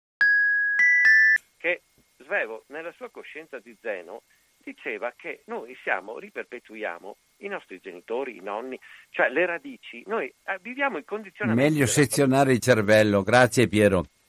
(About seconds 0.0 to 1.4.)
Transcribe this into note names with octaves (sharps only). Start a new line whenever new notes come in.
G#6
B6
A6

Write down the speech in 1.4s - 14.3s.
che Svevo nella sua coscienza di Zeno diceva che noi siamo, riperpetuiamo i nostri genitori, i nonni, cioè le radici, noi eh, viviamo in condizioni Meglio sezionare il cervello, grazie Piero.